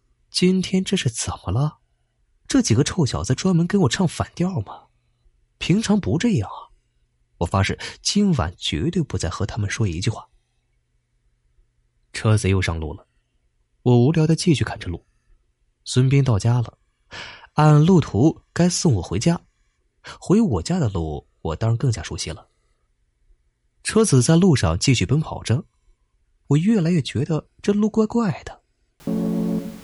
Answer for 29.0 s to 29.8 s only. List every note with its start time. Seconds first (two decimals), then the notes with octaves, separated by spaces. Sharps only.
29.07 F3 A3 C#4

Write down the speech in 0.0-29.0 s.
今天这是怎么了？这几个臭小子专门跟我唱反调吗？平常不这样啊！我发誓，今晚绝对不再和他们说一句话。车子又上路了，我无聊的继续看着路。孙斌到家了，按路途该送我回家。回我家的路，我当然更加熟悉了。车子在路上继续奔跑着，我越来越觉得这路怪怪的，